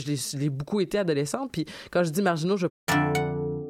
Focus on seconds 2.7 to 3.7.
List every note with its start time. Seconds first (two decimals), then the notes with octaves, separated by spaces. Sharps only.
2.88 F2 D3 D5 E5
3.15 F#5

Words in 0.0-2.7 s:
je l'ai- beaucoup été adolescente. Puis quand je dis marginaux, je veux